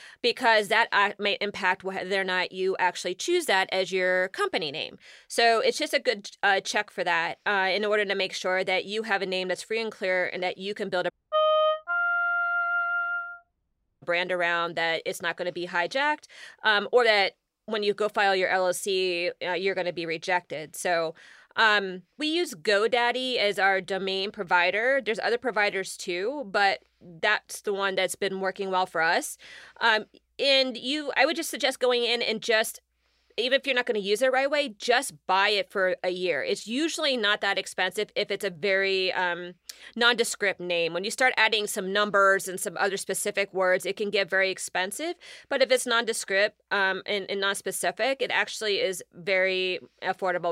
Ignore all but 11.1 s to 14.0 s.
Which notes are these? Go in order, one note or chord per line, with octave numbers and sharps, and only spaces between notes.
D#5
F5